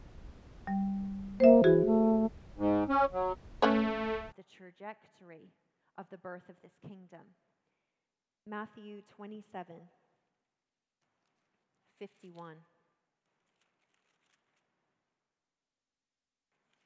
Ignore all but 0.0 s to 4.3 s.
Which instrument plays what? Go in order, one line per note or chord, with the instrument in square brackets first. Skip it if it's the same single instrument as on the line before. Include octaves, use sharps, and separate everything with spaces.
[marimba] G3
[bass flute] A#3 [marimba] C5 E5
[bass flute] E3 [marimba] F#4 G#4
[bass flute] A3
[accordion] G#2
C#4
F#3
[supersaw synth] A3 [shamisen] C#4 B4 C#5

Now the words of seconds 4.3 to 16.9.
the trajectory of the birth of this kingdom. Matthew 27 51.